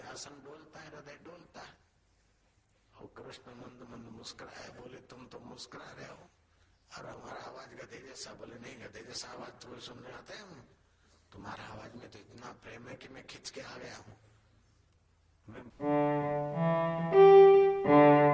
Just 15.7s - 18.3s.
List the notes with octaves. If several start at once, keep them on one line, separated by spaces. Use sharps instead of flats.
D3
E3
G4
D3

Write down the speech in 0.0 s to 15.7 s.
आसन डोलता है, हृदय डोलता है। और कृष्ण मंद मंद मुस्कुराए बोले, तुम तो मुस्कुरा रहे हो। और हमारा आवाज़ गधे जैसा, बोले, नहीं गधे जैसा आवाज़ तुम्हें सुनने आते हैं तुम्हारा आवाज़ में तो इतना प्रेम है कि मैं खिंच के आ गया हूँ। मैं